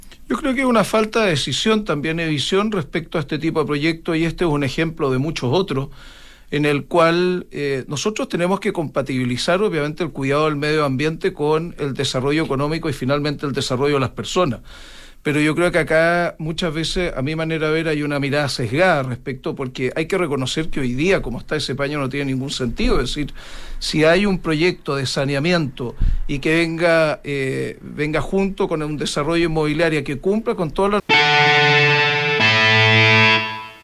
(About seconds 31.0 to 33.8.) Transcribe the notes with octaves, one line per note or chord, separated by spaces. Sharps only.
A4 F#5
E4 A4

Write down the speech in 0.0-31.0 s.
Yo creo que hay una falta de decisión, también de visión respecto a este tipo de proyectos y este es un ejemplo de muchos otros en el cual eh, nosotros tenemos que compatibilizar obviamente el cuidado del medio ambiente con el desarrollo económico y finalmente el desarrollo de las personas pero yo creo que acá muchas veces, a mi manera de ver, hay una mirada sesgada respecto, porque hay que reconocer que hoy día, como está ese paño, no tiene ningún sentido. Es decir, si hay un proyecto de saneamiento y que venga, eh, venga junto con un desarrollo inmobiliario que cumpla con toda la